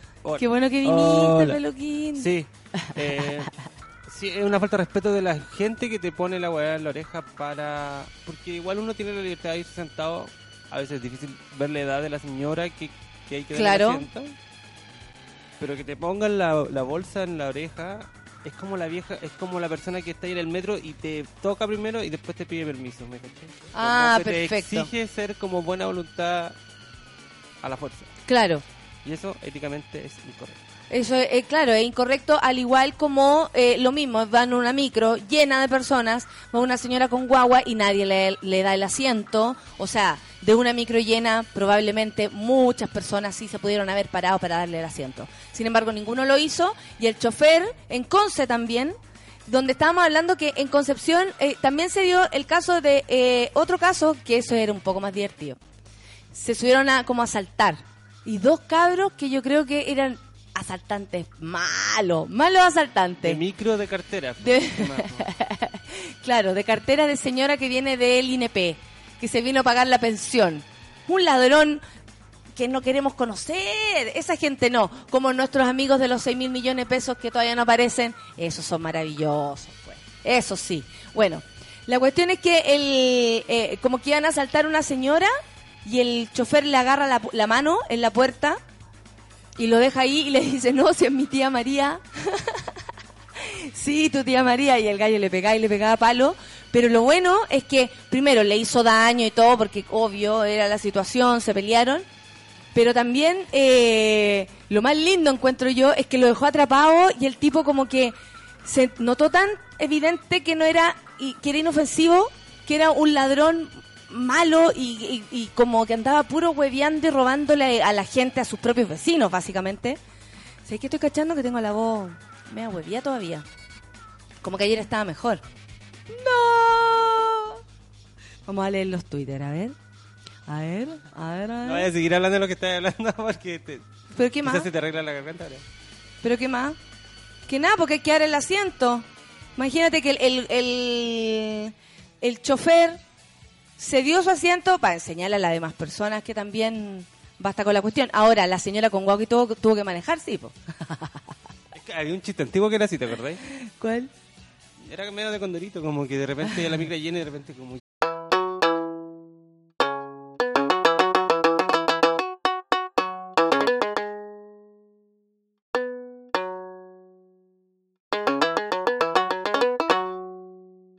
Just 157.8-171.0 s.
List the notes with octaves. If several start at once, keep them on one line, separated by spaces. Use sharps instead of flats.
E3 E4
F#3 F#4
E3 E4
C#3 C#4
B3
C#3 C#4
F#3 F#4
E3 E4
F#3 F#4
F#3 F#4
E3 E4
E3 E4
F#3 F#4
F#4
E3 E4
E3 E4
E3 E4
F#4
F#4
F#4
F#3 F#4
E3 E4
C#3 C#4
G#3
B3
G#3
G#3
B3
F#3
G#3
C#3 C#4
E3 E4
G#3
F#3
B3
E3 E4
F#3 F#4
F#3
G#3
C#4
B3
E4
F#3 F#4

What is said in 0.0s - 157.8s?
Oh. Qué bueno que viniste, Hola. Feluquín. Sí. Eh, sí, es una falta de respeto de la gente que te pone la hueá en la oreja para... Porque igual uno tiene la libertad de irse sentado a veces es difícil ver la edad de la señora que, que hay que claro. asiento, pero que te pongan la, la, bolsa en la oreja es como la vieja es como la persona que está ahí en el metro y te toca primero y después te pide permiso ¿me caché? ah que perfecto. te exige ser como buena voluntad a la fuerza. Claro. Y eso éticamente es incorrecto eso es eh, claro, es incorrecto, al igual como eh, lo mismo, van una micro llena de personas, va una señora con guagua y nadie le, le, da el asiento, o sea, de una micro llena probablemente muchas personas sí se pudieron haber parado para darle el asiento. Sin embargo, ninguno lo hizo y el chofer en Conce también, donde estábamos hablando que en Concepción eh, también se dio el caso de eh, otro caso, que eso era un poco más divertido. Se subieron a como a saltar y dos cabros que yo creo que eran asaltantes malos, malos asaltantes. De micro de cartera. De... claro, de cartera de señora que viene del INP, que se vino a pagar la pensión. Un ladrón que no queremos conocer, esa gente no, como nuestros amigos de los 6 mil millones de pesos que todavía no aparecen, esos son maravillosos, pues. Eso sí. Bueno, la cuestión es que el, eh, como que iban a asaltar una señora y el chofer le agarra la, la mano en la puerta y lo deja ahí y le dice, no, si es mi tía María. sí, tu tía María. Y el gallo le pegaba y le pegaba palo. Pero lo bueno es que, primero, le hizo daño y todo, porque obvio era la situación, se pelearon. Pero también, eh, lo más lindo encuentro yo es que lo dejó atrapado y el tipo como que se notó tan evidente que no era, y que era inofensivo, que era un ladrón malo y, y, y, como que andaba puro hueveando y robándole a la gente, a sus propios vecinos, básicamente. ¿Sabes que estoy cachando que tengo la voz media huevía todavía? Como que ayer estaba mejor. ¡No! Vamos a leer los Twitter, a ver. A ver, a ver, a ver. No voy a seguir hablando de lo que estás hablando porque te, ¿Pero qué más? se te arregla la garganta ahora. ¿Pero qué más? Que nada, porque hay que dar el asiento. Imagínate que el, el, el, el chofer se dio su asiento para enseñarle a las demás personas que también basta con la cuestión. Ahora, la señora con guau que tuvo, tuvo que manejar, sí, po. Es que había un chiste antiguo que era así, ¿te acordáis? ¿Cuál? Era medio de condorito, como que de repente la micro llena y de repente como